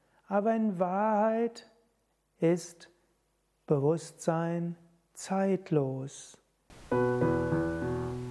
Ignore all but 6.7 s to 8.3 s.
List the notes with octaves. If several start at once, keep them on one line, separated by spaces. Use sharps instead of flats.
B2 B4
E2 B4
E2
B2